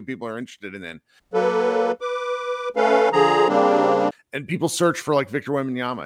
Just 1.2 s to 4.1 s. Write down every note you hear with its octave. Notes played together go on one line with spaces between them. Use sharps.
F#3 A#3 A4 B4
B4 D6
A3 C#4 A4 B4 F5
D3 F3 G#4 A#5
C#3 G3 A#3 C4 D4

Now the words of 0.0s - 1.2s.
what people are interested in,